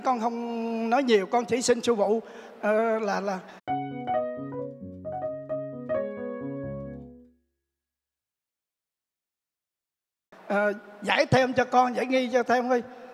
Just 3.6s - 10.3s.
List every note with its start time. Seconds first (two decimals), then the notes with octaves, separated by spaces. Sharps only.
3.68 C#3 F#5
3.91 B3
4.07 F#5
4.14 B3 D#5
4.37 C#3
4.52 B4
4.59 B3 C#5
4.81 F#2
5.04 C#3 D#5
5.12 F#5
5.22 D#5
5.27 C#3
5.49 C#3 D#5
5.73 B3
5.89 D#5
5.94 G#3 C#5
6.17 B3
6.41 C#3
6.63 C#2
6.85 B3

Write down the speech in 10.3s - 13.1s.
uh, giải thêm cho con giải nghi cho thêm thôi.